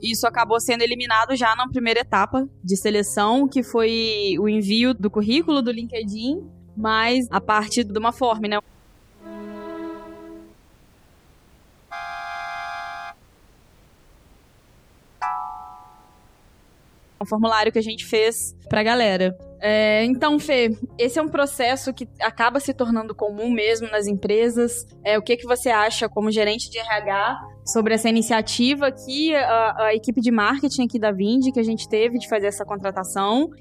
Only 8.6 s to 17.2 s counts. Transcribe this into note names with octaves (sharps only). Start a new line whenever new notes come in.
G#3 E4
F5 G5 G#5 C6 D6 D#6
F#5 G#5 A5 B5 D6 E6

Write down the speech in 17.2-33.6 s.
Um formulário que a gente fez pra galera. É, então, Fê, esse é um processo que acaba se tornando comum mesmo nas empresas. É, o que, que você acha, como gerente de RH, sobre essa iniciativa que a, a, equipe de marketing aqui da Vind, que a gente teve de fazer essa contratação.